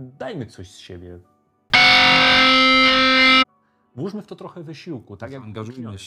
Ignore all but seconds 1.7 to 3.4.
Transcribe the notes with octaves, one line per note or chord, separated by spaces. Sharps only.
C4 F#5